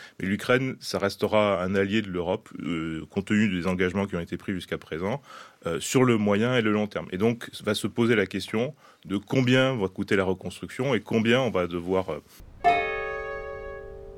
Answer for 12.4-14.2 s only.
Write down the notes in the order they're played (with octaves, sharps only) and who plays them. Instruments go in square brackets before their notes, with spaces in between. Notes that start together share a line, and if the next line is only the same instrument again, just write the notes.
[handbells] G4 [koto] A4 D#5 [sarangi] C#5 [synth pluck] F5